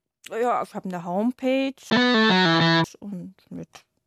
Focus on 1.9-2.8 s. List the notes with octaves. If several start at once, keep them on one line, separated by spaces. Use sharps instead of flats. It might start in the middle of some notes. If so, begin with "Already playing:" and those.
A3
B3
A3
F#3
E3
E3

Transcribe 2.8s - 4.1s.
und mit